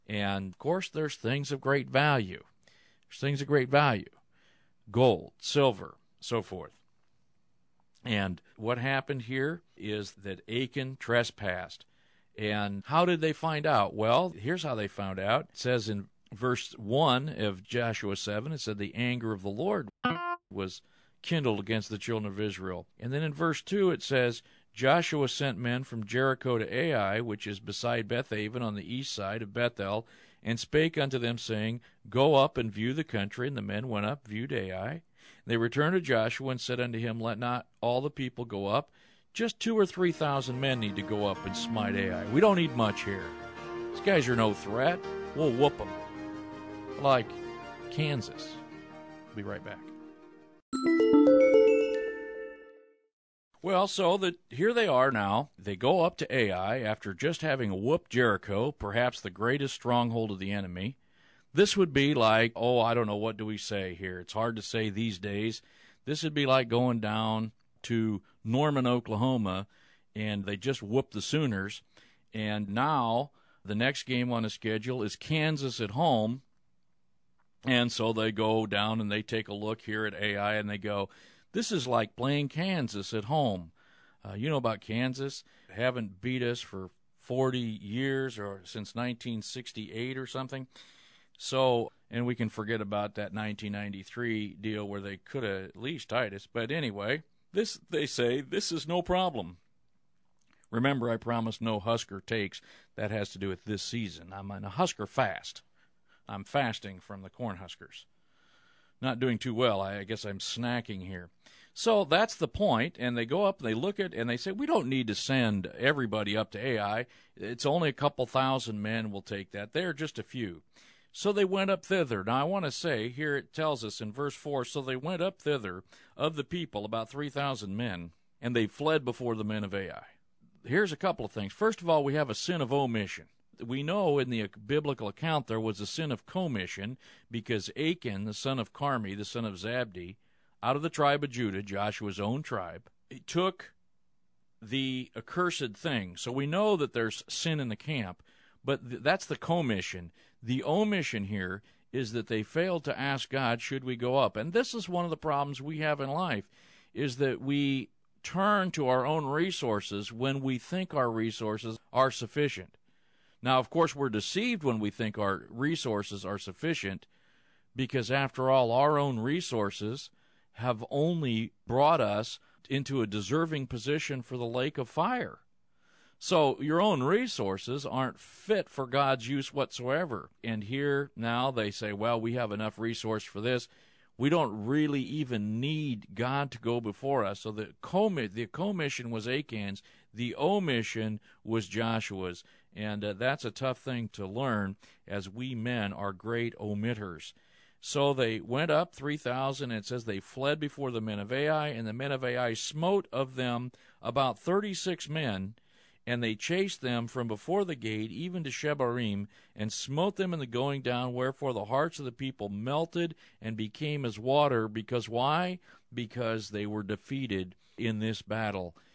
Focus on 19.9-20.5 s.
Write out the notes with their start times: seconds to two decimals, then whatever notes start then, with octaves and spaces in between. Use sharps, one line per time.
20.05 B3
20.10 E3
20.15 F4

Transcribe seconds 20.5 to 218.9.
was kindled against the children of Israel. And then in verse 2, it says, Joshua sent men from Jericho to Ai, which is beside Bethaven on the east side of Bethel, and spake unto them, saying, Go up and view the country. And the men went up, viewed Ai. They returned to Joshua and said unto him, Let not all the people go up. Just two or three thousand men need to go up and smite Ai. We don't need much here. These guys are no threat. We'll whoop them. Like Kansas. Be right back. Well, so that here they are now. They go up to Ai after just having whooped Jericho, perhaps the greatest stronghold of the enemy. This would be like, oh, I don't know, what do we say here? It's hard to say these days. This would be like going down to Norman, Oklahoma, and they just whooped the Sooners. And now the next game on the schedule is Kansas at home. And so they go down and they take a look here at Ai and they go, this is like playing Kansas at home. Uh, you know about Kansas? Haven't beat us for 40 years or since 1968 or something. So, and we can forget about that 1993 deal where they could have at least tied us. But anyway, this they say this is no problem. Remember, I promised no Husker takes. That has to do with this season. I'm on a Husker fast. I'm fasting from the Cornhuskers not doing too well. I guess I'm snacking here. So that's the point, and they go up they look at and they say, we don't need to send everybody up to Ai. It's only a couple thousand men will take that. They're just a few. So they went up thither. Now I want to say here it tells us in verse four. So they went up thither of the people, about three thousand men, and they fled before the men of Ai. Here's a couple of things. First of all, we have a sin of omission we know in the biblical account there was a sin of commission because Achan, the son of Carmi, the son of Zabdi, out of the tribe of Judah, Joshua's own tribe, took the accursed thing. So we know that there's sin in the camp, but th- that's the commission. The omission here is that they failed to ask God, should we go up? And this is one of the problems we have in life, is that we turn to our own resources when we think our resources are sufficient. Now, of course, we're deceived when we think our resources are sufficient because, after all, our own resources have only brought us into a deserving position for the lake of fire. So your own resources aren't fit for God's use whatsoever. And here now they say, well, we have enough resource for this we don't really even need God to go before us. So the commission, the commission was Achan's, the omission was Joshua's, and uh, that's a tough thing to learn as we men are great omitters. So they went up three thousand, and it says they fled before the men of Ai, and the men of Ai smote of them about thirty six men and they chased them from before the gate even to Shebarim, and smote them in the going down, wherefore the hearts of the people melted and became as water. Because why? Because they were defeated in this battle.